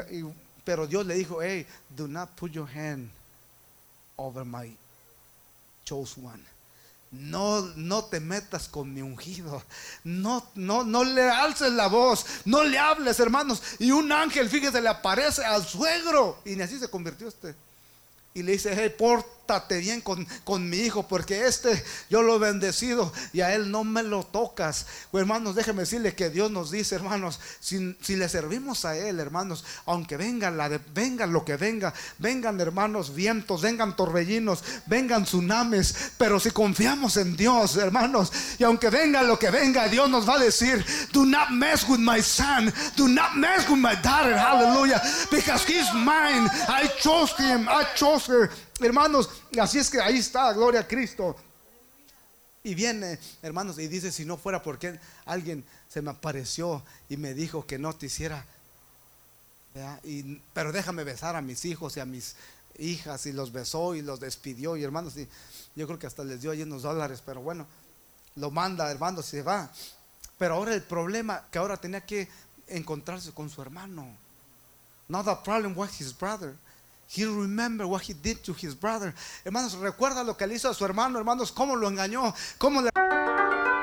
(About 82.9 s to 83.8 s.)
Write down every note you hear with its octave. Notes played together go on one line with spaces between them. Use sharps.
F#4
D4
A#3
G4
F5
B4